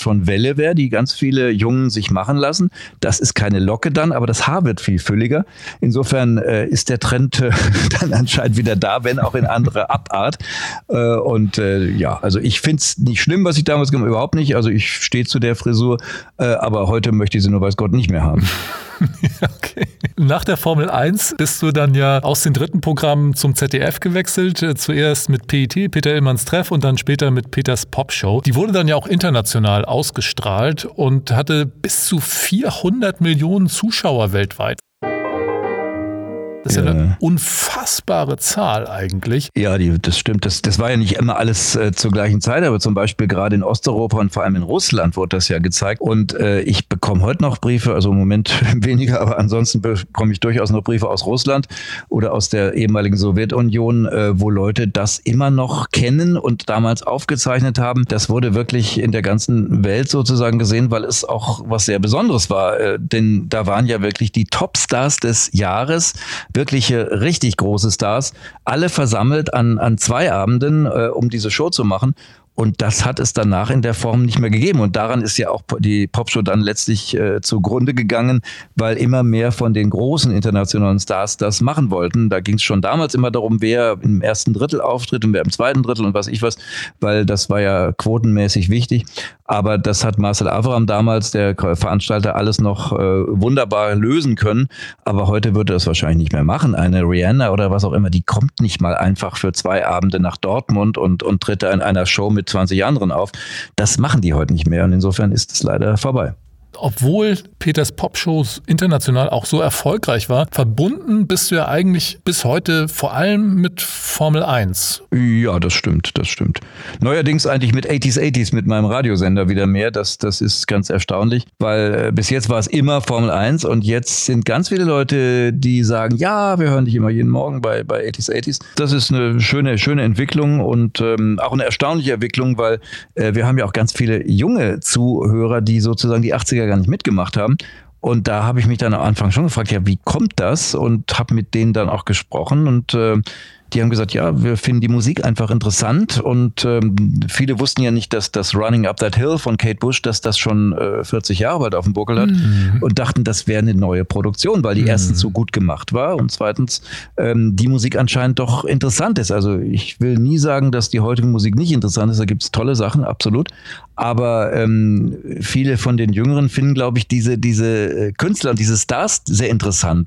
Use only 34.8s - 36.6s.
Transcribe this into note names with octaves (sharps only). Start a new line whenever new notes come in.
A#2 G#3 D#4 G4
C5
G#2 G4 A#4
G#4 C5
G3 A#3 G4 A#4
D#4 G4
G#2
G3 A#3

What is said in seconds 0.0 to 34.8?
von Welle wäre, die ganz viele Jungen sich machen lassen. Das ist keine Locke dann, aber das Haar wird viel fülliger. Insofern äh, ist der Trend äh, dann anscheinend wieder da, wenn auch in andere Abart. Und ja, also ich finde es nicht schlimm, was ich damals gemacht habe, überhaupt nicht. Also ich stehe zu der Frisur, aber heute möchte ich sie nur weiß Gott nicht mehr haben. okay. Nach der Formel 1 bist du dann ja aus den dritten Programmen zum ZDF gewechselt. Äh, zuerst mit PIT, Peter Illmanns Treff und dann später mit Peters Popshow. Die wurde dann ja auch international ausgestrahlt und hatte bis zu 400 Millionen Zuschauer weltweit.